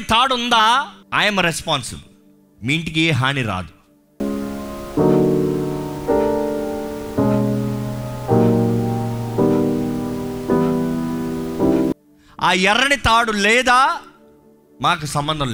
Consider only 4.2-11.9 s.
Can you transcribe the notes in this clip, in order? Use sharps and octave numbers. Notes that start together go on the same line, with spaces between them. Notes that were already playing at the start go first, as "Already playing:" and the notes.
Already playing: G#3 C#4 F4
D3 F#3 A#3 D#4 F#4
A3 D4 G4 A#4
B2 G#3 C#4
A#2 F#3 A#3 D#4 G4
D#3 G3 B3
E3 G3 B3 E4
D#3 G3 C4 E4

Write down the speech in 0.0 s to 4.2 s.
తాడు ఉందా? ఐఎమ్ రెస్పాన్సిబుల్ మీ ఇంటికి ఏ హాని రాదు.